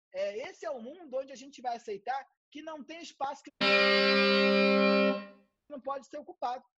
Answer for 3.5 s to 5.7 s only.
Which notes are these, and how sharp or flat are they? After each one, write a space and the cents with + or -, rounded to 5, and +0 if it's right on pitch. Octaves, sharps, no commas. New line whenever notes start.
G3 +30 C4 +35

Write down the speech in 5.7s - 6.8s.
não pode ser ocupado,